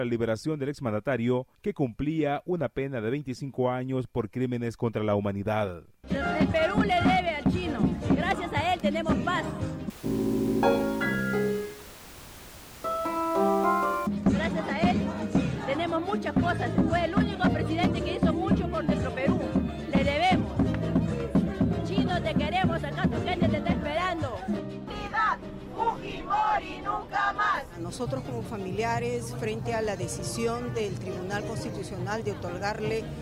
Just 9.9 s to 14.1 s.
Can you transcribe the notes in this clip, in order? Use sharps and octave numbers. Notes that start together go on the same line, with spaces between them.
A1 B2
A#4 C#5 G#5
C2 F6 G#6 B6
G#4
E5
E4
G3
F4
D5